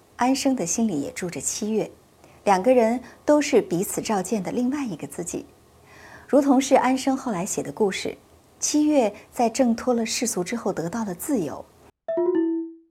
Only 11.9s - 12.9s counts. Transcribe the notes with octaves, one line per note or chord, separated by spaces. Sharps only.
E5
F4
F#4
E4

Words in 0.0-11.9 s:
安生的心里也住着七月，两个人都是彼此照见的另外一个自己，如同是安生后来写的故事。七月在挣脱了世俗之后得到了自由，